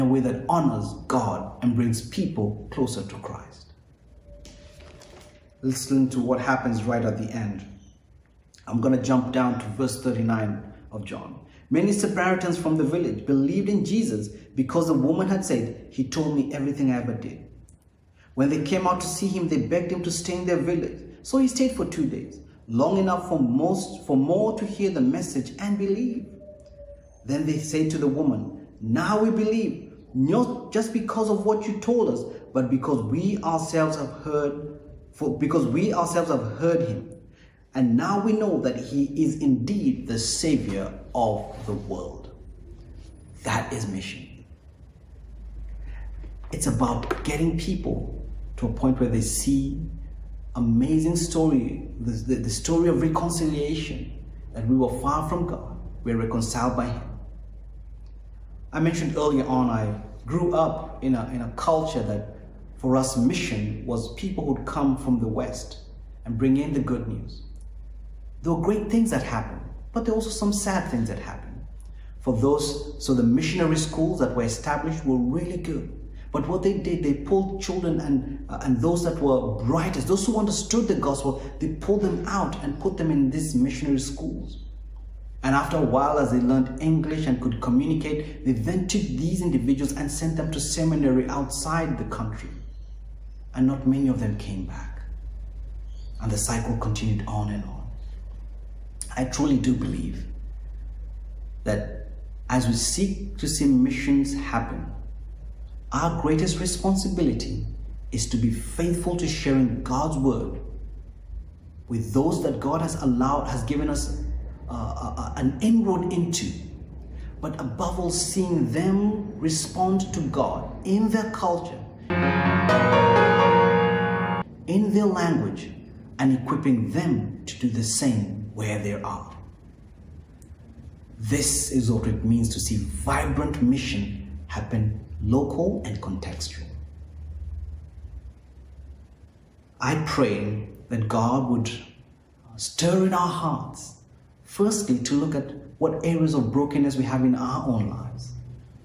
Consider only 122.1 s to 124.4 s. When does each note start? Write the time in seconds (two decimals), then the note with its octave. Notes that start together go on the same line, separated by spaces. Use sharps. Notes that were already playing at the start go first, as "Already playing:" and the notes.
Already playing: F#2 F3
122.22 C#3
122.45 F#2
122.69 A#2 B4 D#5
122.92 A#2 A#4 C#5
123.16 F3 G#4 B4
123.39 F3 A#4 C#5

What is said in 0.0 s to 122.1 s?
a way that honors God and brings people closer to Christ. Listen to what happens right at the end. I'm going to jump down to verse 39 of John. Many Samaritans from the village believed in Jesus because the woman had said, He told me everything I ever did. When they came out to see him, they begged him to stay in their village. So he stayed for two days, long enough for most for more to hear the message and believe. Then they said to the woman, Now we believe, not just because of what you told us, but because we ourselves have heard, for because we ourselves have heard him. And now we know that he is indeed the savior of the world. That is mission. It's about getting people to a point where they see amazing story, the, the, the story of reconciliation, that we were far from God, we are reconciled by Him. I mentioned earlier on, I grew up in a, in a culture that for us, mission was people who'd come from the West and bring in the good news. There were great things that happened, but there were also some sad things that happened. For those, so the missionary schools that were established were really good. But what they did, they pulled children and, uh, and those that were brightest, those who understood the gospel, they pulled them out and put them in these missionary schools. And after a while, as they learned English and could communicate, they then took these individuals and sent them to seminary outside the country. And not many of them came back. And the cycle continued on and on. I truly do believe that as we seek to see missions happen, our greatest responsibility is to be faithful to sharing God's word with those that God has allowed, has given us uh, uh, uh, an inroad into. But above all, seeing them respond to God in their culture,